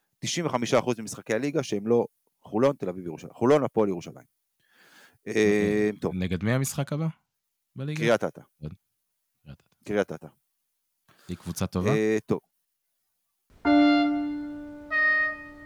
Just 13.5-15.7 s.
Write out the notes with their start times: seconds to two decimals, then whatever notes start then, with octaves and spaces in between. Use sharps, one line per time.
13.65 D4 F5
14.92 D#5